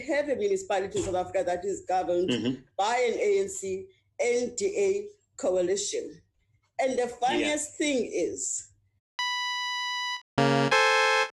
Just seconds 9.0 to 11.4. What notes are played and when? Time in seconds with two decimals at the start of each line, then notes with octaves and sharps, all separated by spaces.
9.19 B5
10.38 C#3 A#3
10.71 A4 C5 G#5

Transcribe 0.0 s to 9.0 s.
have a municipality in South Africa that is governed mm-hmm. by an ANC NDA coalition. And the funniest yeah. thing is,